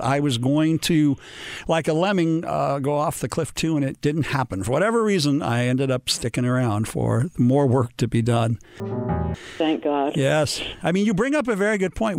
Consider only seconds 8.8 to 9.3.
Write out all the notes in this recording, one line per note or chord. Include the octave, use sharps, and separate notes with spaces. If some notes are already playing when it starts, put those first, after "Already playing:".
Already playing: A2 G3
B2
E2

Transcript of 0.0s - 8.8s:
I was going to, like a lemming, uh, go off the cliff too, and it didn't happen. For whatever reason, I ended up sticking around for more work to be done.